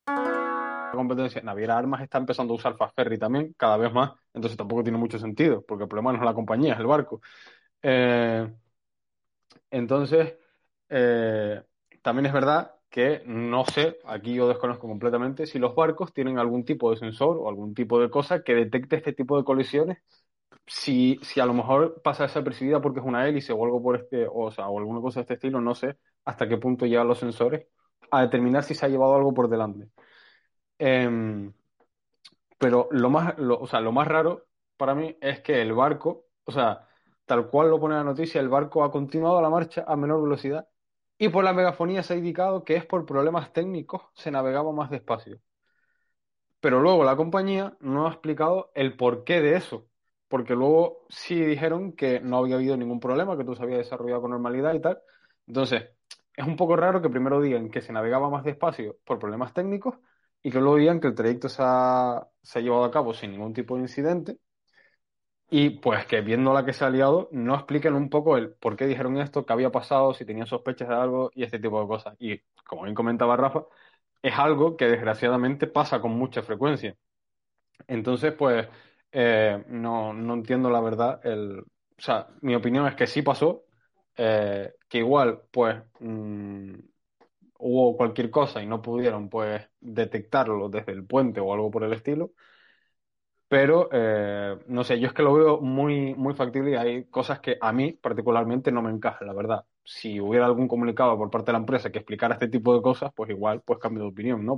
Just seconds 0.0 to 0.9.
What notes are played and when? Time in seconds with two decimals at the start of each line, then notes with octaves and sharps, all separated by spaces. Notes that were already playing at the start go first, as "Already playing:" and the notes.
0.07 C#4
0.16 B3
0.25 E4
0.34 C#5